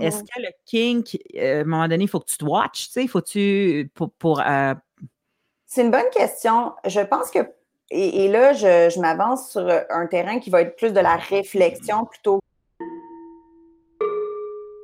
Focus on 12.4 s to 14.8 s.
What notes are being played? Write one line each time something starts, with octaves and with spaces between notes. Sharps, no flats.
E4
G#4